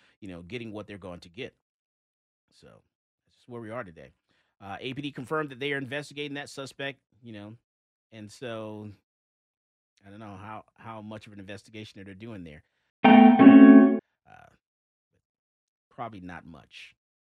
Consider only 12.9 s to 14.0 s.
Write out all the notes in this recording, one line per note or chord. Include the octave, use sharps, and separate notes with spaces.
A3 B3 G5 A#5
A3 C4 C#4 F#4 C#5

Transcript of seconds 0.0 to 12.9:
you know, getting what they're going to get. So that's just where we are today. Uh, APD confirmed that they are investigating that suspect, you know, and so I don't know how how much of an investigation they're doing there.